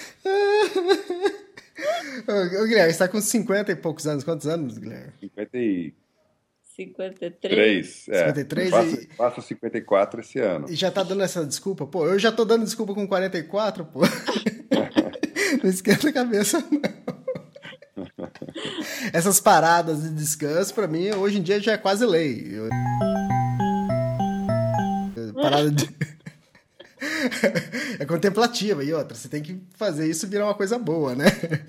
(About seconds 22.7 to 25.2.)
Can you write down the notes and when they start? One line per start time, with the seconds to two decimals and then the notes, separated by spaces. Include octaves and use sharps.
22.71 B2 G5
22.86 G#5
23.01 G3 E5
23.15 G5
23.30 B2 G5
23.60 G3 G#5
23.89 B2 E5
24.19 G3 G5
24.49 A#2 E5
24.74 G#5
24.78 G3 G5